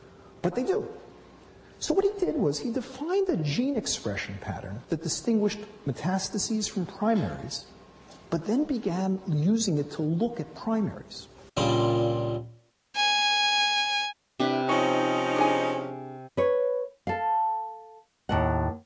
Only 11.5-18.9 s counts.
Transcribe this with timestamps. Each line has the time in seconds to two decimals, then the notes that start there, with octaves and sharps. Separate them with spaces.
11.57 C#2 A#2 G3 D4
12.96 G#5
14.40 C3 D4 E4 B4
14.69 F3 C#4 D#4 C#5
15.36 D4 G#4 G#5
16.37 B4 C#5
17.07 A4 F5
18.29 D#2 A2 F#5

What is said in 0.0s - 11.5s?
but they do. So what he did was he defined a gene expression pattern that distinguished metastases from primaries, but then began using it to look at primaries.